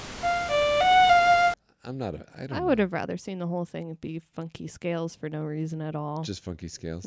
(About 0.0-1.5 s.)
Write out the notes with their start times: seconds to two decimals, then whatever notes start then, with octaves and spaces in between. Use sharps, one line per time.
0.22 F5
0.50 D5
0.81 F#5
1.09 F5